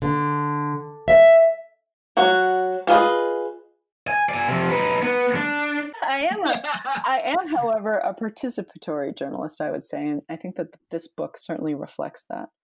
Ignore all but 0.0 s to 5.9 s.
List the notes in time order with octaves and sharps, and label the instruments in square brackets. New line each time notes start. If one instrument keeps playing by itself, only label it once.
[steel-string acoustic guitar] D3
E5
[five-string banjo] F#3 F#4
D4 F4 G#4 B4 D#5
[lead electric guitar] G#5
D5 G#5
C3 F3
D#4 B4
B3
D4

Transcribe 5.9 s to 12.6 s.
I am, a, I am, however, a participatory journalist. I would say, and I think that this book certainly reflects that.